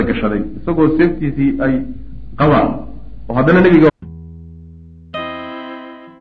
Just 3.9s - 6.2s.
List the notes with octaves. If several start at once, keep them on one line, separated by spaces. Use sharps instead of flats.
E2
C4 E4 D#5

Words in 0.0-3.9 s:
gashaday isagoo seeftiisii ay qabaan oo haddana nebiga